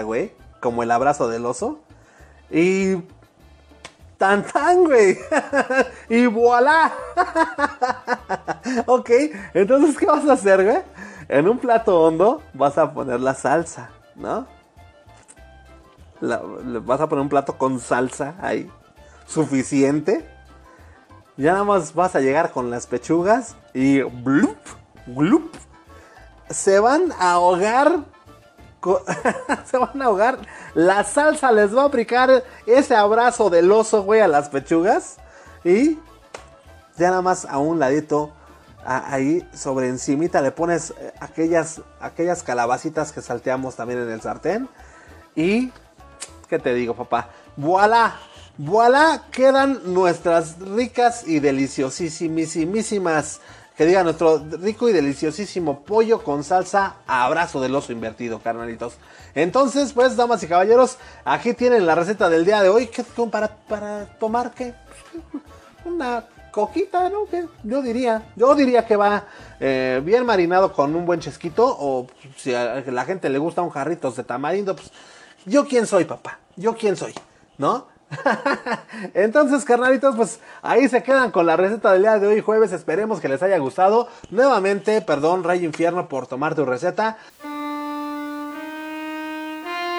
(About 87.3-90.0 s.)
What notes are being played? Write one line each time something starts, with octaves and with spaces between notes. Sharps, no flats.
D4
D#4
F4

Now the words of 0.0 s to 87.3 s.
güey. Como el abrazo del oso. Y tan tan, güey. y voilà. ok, entonces, ¿qué vas a hacer, güey? En un plato hondo vas a poner la salsa, ¿no? vas a poner un plato con salsa ahí. Suficiente. Ya nada más vas a llegar con las pechugas y blup, blup. Se van a ahogar se van a ahogar. La salsa les va a aplicar ese abrazo del oso, güey, a las pechugas. Y ya nada más a un ladito, ahí sobre encimita le pones eh, aquellas, aquellas calabacitas que salteamos también en el sartén. Y, ¿qué te digo, papá? ¡Voilà! ¡Voilà! Quedan nuestras ricas y deliciosísimas que diga nuestro rico y deliciosísimo pollo con salsa abrazo del oso invertido, carnalitos. Entonces, pues, damas y caballeros, aquí tienen la receta del día de hoy. ¿Qué para, para tomar? ¿Qué? Una coquita, ¿no? Yo diría, yo diría que va eh, bien marinado con un buen chesquito. O si a la gente le gusta un jarrito de tamarindo, pues, yo quién soy, papá. Yo quién soy, ¿no? Entonces, carnalitos, pues ahí se quedan con la receta del día de hoy, jueves. Esperemos que les haya gustado. Nuevamente, perdón, Rey Infierno, por tomar tu receta.